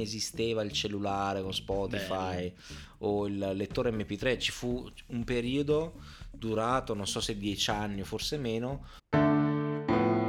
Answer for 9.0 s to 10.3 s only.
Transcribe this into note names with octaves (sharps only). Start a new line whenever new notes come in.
D3 A3 D4 A4
A2 F3 B3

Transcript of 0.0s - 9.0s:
esisteva il cellulare con Spotify o il lettore MP3, ci fu un periodo durato, non so se dieci anni o forse meno,